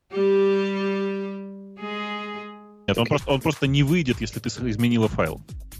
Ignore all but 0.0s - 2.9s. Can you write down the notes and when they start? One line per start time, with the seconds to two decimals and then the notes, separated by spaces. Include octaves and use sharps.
0.12 G3 G4
1.79 G#3 G#4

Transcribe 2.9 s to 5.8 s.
нет, он Q. просто, он просто не выйдет, если ты изменила файл.